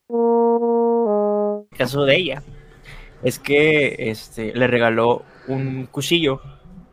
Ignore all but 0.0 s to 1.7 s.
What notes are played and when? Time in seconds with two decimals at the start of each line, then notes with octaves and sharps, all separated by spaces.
0.11 A#3
0.60 A#3
1.06 G#3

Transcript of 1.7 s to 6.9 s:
caso de ella, es que este, le regaló un cuchillo